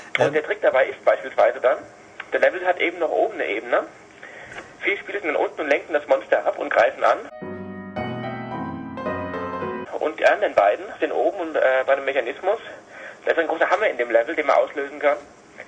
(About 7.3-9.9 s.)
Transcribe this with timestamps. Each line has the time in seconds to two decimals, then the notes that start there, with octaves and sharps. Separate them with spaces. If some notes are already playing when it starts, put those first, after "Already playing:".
Already playing: D#5 F#5
7.41 G2 F#3 B3
7.96 E2 B2 A3 C4 D#5 F#5
8.23 E5 G5
8.51 F#2 E3 A3 C4 G5 B5
8.97 C5
9.06 F#2 F#3 C4 B4 D#5
9.33 A4 C5
9.53 C5
9.61 F#3 A3 C4 B4